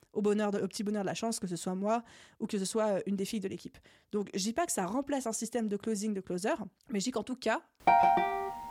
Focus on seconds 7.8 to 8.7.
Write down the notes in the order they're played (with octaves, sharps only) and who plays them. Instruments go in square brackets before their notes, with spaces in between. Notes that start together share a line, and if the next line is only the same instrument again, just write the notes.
[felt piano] F5 A#5 [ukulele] G5
[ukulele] G5
G4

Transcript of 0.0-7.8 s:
au, bonheur au petit bonheur de la chance, que ce soit moi ou que ce soit euh, une des filles de l'équipe. Donc, je dis pas que ça remplace un système de closing de closer, mais je dis qu'en tout cas,